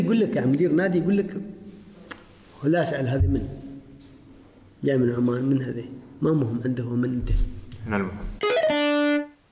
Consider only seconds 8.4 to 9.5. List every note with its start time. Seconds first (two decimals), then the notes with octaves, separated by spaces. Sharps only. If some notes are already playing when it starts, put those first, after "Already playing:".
8.43 G#4
8.50 B4
8.56 E5
8.63 D#5
8.70 D4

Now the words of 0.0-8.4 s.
يقول لك يعني مدير نادي يقول لك لا اسال هذا من؟ جاي من عمان من هذا؟ ما مهم عنده هو من أنت. هنا المهم.